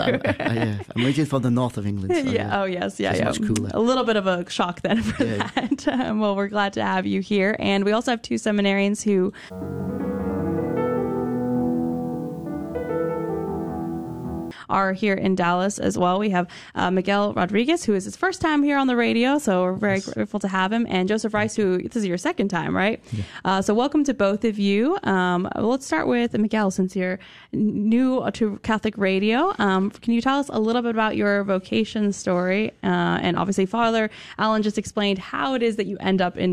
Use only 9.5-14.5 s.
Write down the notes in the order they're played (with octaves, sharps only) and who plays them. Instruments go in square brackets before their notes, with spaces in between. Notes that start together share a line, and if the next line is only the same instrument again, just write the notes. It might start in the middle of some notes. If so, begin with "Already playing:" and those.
Already playing: [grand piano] F#2
C#3
F#2
B3
F#2 C#4
F#2
D4
E3
B2 B4
B2 A4
E2 G4
B2 B3
B2
E2
E2
E2
D3
E2
E2 D4
E4
E2
B4
E3 A4
E3 A4
E2 G4
E2
E2
E2
B2
E2